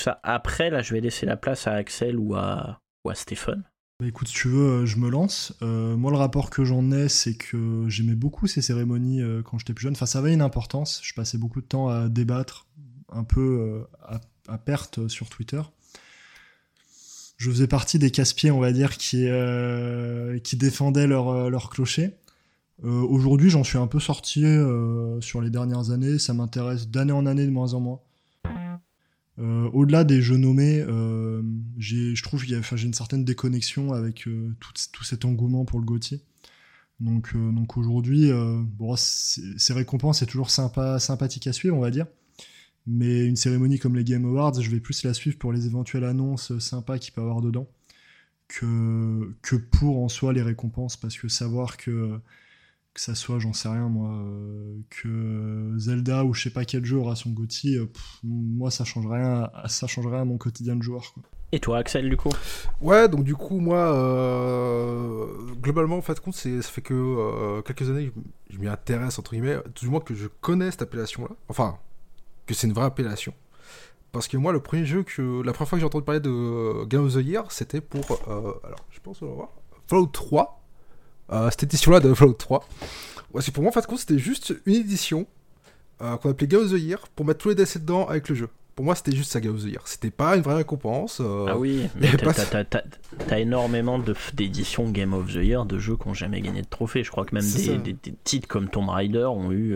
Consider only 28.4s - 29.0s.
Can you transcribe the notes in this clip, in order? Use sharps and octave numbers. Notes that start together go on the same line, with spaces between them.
E2
A#3
F3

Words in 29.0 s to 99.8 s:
Euh, Au-delà des jeux nommés, euh, j'ai- je trouve qu'il j'ai une certaine déconnexion avec euh, tout, tout cet engouement pour le GOTY. Donc, donc aujourd'hui, ces récompenses, c'est toujours sympa, sympathique à suivre, on va dire. Mais une cérémonie comme les Game Awards, je vais plus la suivre pour les éventuelles annonces sympas qu'il peut y avoir dedans que, que pour en soi les récompenses. Parce que savoir que, que ça soit, j'en sais rien moi, euh, que Zelda ou je sais pas quel jeu aura son GOTY, euh, moi ça change rien, à- ça change rien à mon quotidien de joueur. Quoi. Et toi, Axel, du coup? Ouais, donc du coup, moi, euh, globalement, en fait, compte, c'est- ça fait que euh, quelques années que je m'y intéresse, entre guillemets, tout du moins que je connais cette appellation-là. Enfin, que c'est une vraie appellation. Parce que moi, le premier jeu que. La première fois que j'ai entendu parler de euh, Game of the Year, c'était pour. euh, alors, je pense, on va voir. Fallout 3. Euh, cette édition-là de Fallout 3. Ouais, c'est pour moi, en fait, compte, c'était juste une édition euh, qu'on appelait Game of the Year pour mettre tous les DLC dedans avec le jeu. Pour moi, c'était juste ça, Game of the Year. C'était pas une vraie récompense. euh, Ah oui, mais pas t'as, t'as énormément de, d'éditions Game of the Year de jeux qui n'ont jamais gagné de trophée. Je crois que même des, ça. des- des titres comme Tomb Raider ont eu.